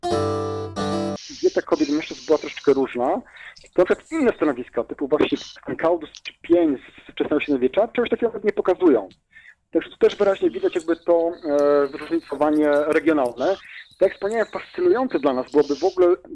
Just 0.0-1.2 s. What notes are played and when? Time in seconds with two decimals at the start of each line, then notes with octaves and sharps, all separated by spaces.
0.03 F4
0.11 G2 D3 E4
0.76 G2 D3 D4
0.92 E4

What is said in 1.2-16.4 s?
dieta kobiet i mężczyzn była troszeczkę różna. To na przykład inne stanowiska, typu właśnie Kaudus czy Pień z wczesnego średniowiecza, czegoś takiego nie pokazują. Także tu też wyraźnie widać jakby to e, zróżnicowanie regionalne. Tak jak wspomniałem, fascynujące dla nas byłoby w ogóle